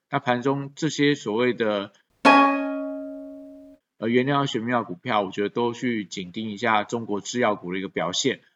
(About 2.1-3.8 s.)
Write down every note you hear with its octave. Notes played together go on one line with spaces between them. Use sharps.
C#4 D#5 G#5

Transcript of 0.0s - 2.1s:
那盘中这些所谓的